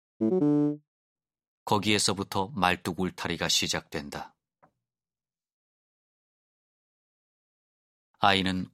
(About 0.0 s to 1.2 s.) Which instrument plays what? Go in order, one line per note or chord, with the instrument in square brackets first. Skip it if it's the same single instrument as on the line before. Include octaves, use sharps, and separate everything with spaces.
[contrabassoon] A2
F#3
D3